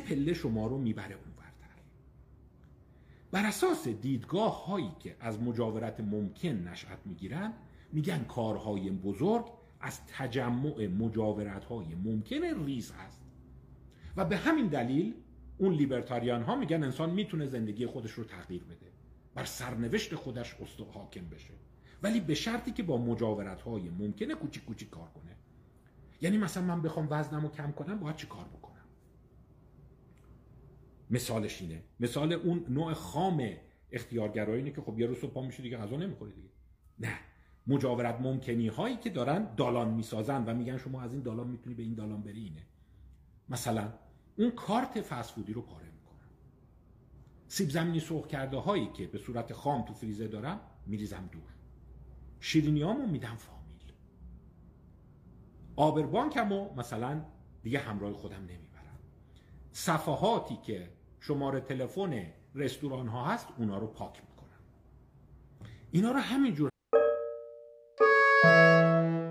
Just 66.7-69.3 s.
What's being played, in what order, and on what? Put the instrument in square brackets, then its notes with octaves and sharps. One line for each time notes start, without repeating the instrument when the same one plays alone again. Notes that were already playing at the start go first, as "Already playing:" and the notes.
[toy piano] A#4 D5
[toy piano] A4 [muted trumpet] C#5
[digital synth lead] E3 [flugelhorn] E5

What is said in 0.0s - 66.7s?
پله شما رو می‌بره بر اساس دیدگاه هایی که از مجاورت ممکن نشأت می‌گیرن میگن کارهای بزرگ از تجمع مجاورت های ممکن ریز هست. و به همین دلیل اون لیبرتاریان ها میگن انسان می‌تونه زندگی خودش رو تغییر بده. بر سرنوشت خودش حاکم بشه. ولی به شرطی که با مجاورت های ممکنه کوچیک کوچیک کار کنه. یعنی مثلا من بخوام وزنم رو کم کنم باید چی کار بکنم؟ مثالش اینه. مثال اون نوع خام اختیارگرایی اینه که خب یه روز صبح پا میشه دیگه غذا نمی‌خوری دیگه. نه. مجاورت ممکنی هایی که دارن دالان می‌سازن و میگن شما از این دالان می‌تونی به این دالان بری اینه. مثلا اون کارت فسفودی رو پاره می‌کنم سیب زمینی سرخ کرده هایی که به صورت خام تو فریزر دارم میریزم دور. شیرینیامو میدم فامیل. آبربانکمو مثلا دیگه همراه خودم نمی‌برم. صفحاتی که شماره تلفن رستوران ها هست اونا رو پاک می‌کنم. اینا رو همینجور